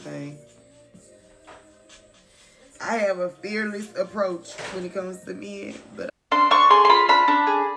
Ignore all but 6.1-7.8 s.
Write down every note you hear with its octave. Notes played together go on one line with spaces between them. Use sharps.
D4 C6
D4 C#6
G#4 C6
C6
F4 B5
D4 B5
D4
G#4